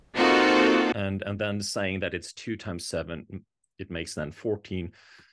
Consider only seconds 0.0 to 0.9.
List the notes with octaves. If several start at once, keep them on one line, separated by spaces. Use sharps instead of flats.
A#3 C4 D#4 F4 F#4 A4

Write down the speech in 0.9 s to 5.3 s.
And and then saying that it's two times seven, it makes then fourteen.